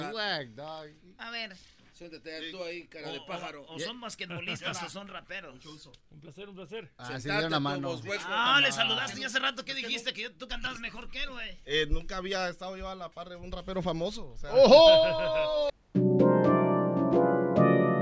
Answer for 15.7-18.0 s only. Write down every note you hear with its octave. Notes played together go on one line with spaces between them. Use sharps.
C3 F#3 G3 D4
F3 G#3 C4 D4 A#4 C5
F#3 D4 E4 D5
C#4 E4
C#4 F4 G#4 B4
C#3 F3 F#3 A3 D5 D#5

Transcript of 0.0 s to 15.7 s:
rap? whack, dog. A ver. Siéntate tú ahí, cara de O- pájaro. O, o son basquetbolistas o son raperos. Un placer, un placer. Ah, sí, una mano. Ah, le saludaste y hace rato que dijiste que yo- tú cantabas mejor que él, güey. Eh, nunca había estado yo a la par de un rapero famoso. o sea, ¡Ojo!